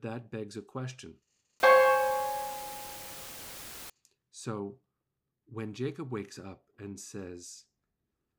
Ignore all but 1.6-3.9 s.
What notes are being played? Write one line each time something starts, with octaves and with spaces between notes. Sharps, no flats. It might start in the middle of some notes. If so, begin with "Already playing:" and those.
C5 C#5 G#5 C#6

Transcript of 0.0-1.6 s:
that begs a question.